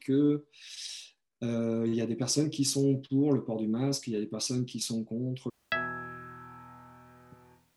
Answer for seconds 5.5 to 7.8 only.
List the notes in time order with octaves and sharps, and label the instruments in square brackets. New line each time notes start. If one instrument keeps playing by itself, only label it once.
[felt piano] E2 B2 [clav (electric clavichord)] E5 [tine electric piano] E6 [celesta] G#6